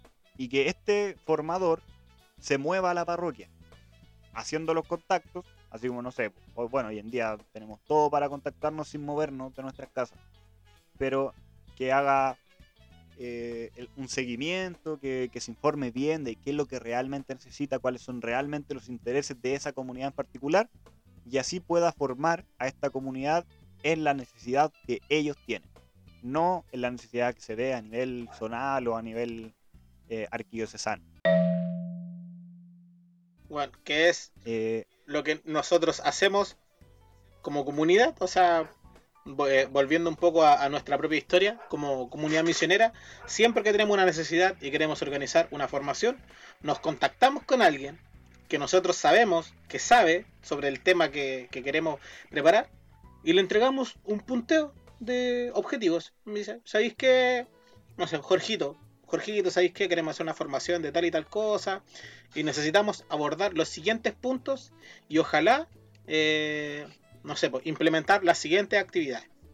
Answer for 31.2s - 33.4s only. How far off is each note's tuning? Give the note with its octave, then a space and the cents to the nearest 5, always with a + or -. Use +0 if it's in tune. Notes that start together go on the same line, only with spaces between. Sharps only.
F3 +0 E5 -35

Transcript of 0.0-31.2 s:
y que este formador se mueva a la parroquia, haciendo los contactos, así como no sé, pues, bueno, hoy en día tenemos todo para contactarnos sin movernos de nuestras casas, pero que haga eh, un seguimiento, que, se informe bien de qué es lo que realmente necesita, cuáles son realmente los intereses de esa comunidad en particular, y así pueda formar a esta comunidad en la necesidad que ellos tienen, no en la necesidad que se ve a nivel zonal o a nivel eh, arquidiocesano.